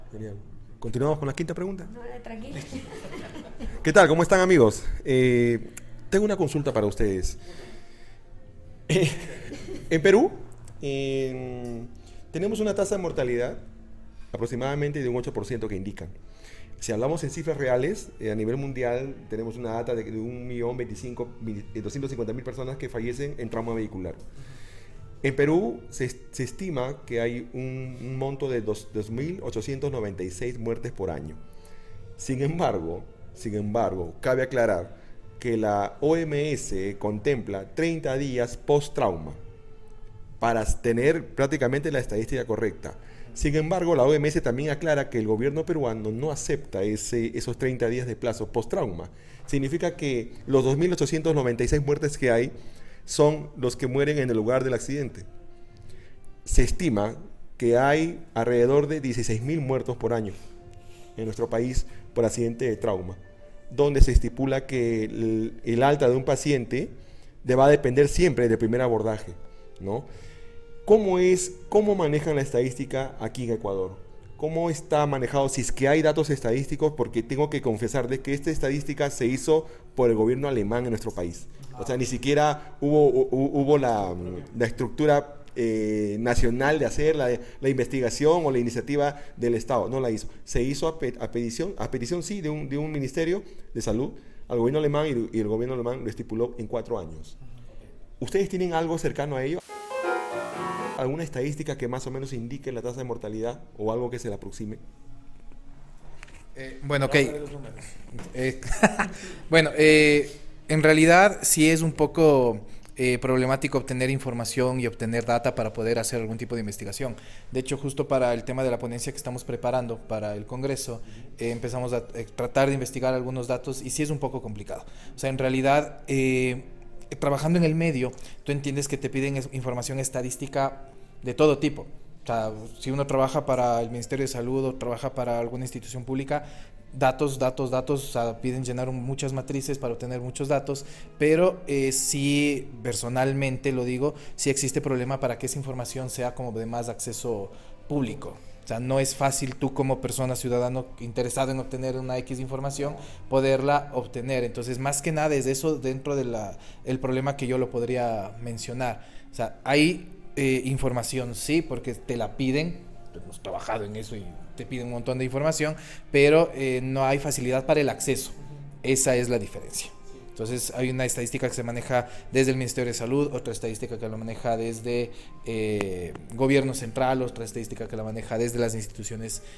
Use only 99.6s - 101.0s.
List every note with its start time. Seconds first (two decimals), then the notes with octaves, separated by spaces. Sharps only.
99.69 G#4
99.90 C5
100.03 F4 G#4 A#4 B4 F#5
100.31 A#1 F4 D5
100.52 F2 B2 D3
100.78 G#3 B3 A4 G#5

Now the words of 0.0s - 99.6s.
Genial. Continuamos con la quinta pregunta. No, tranquilo. ¿Qué tal? ¿Cómo están amigos? Eh, tengo una consulta para ustedes. Eh, en Perú tenemos una tasa de mortalidad aproximadamente de un 8% que indican. Si hablamos en cifras reales, eh, a nivel mundial tenemos una data de, de 1.250.000 personas que fallecen en trauma vehicular. En Perú se, estima que hay un, monto de 2.896 muertes por año. Sin embargo, sin embargo, cabe aclarar que la OMS contempla 30 días post-trauma para tener prácticamente la estadística correcta. Sin embargo, la OMS también aclara que el gobierno peruano no acepta esos 30 días de plazo post-trauma. Significa que los 2.896 muertes que hay son los que mueren en el lugar del accidente. Se estima que hay alrededor de 16.000 muertos por año en nuestro país por accidente de trauma, donde se estipula que el, el alta de un paciente va a depender siempre del primer abordaje, ¿no? ¿Cómo es, cómo manejan la estadística aquí en Ecuador? ¿Cómo está manejado? Si es que hay datos estadísticos, porque tengo que confesar de que esta estadística se hizo por el gobierno alemán en nuestro país. O sea, ni siquiera hubo, hubo la, la estructura eh, nacional de hacer la, la, investigación o la iniciativa del Estado. No la hizo. Se hizo a, pe, a petición, a petición sí, de un, de un, ministerio de salud al gobierno alemán y, y el gobierno alemán lo estipuló en cuatro años. ¿Ustedes tienen algo cercano a ello?